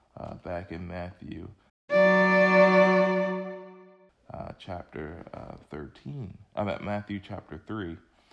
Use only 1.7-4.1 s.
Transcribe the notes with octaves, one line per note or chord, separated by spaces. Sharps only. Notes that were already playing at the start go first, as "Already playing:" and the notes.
F#3 D5